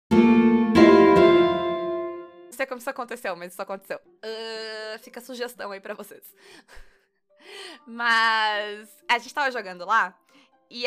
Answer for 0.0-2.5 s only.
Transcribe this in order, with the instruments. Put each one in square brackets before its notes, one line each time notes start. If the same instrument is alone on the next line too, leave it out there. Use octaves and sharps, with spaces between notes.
[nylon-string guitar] A3 A#3 F4 A4
E4 F4 G4 C5 D#5 F5
F4 C5 E5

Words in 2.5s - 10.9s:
sei como isso aconteceu, mas isso aconteceu. Uh, fica a sugestão aí pra vocês. mas a gente tava jogando lá e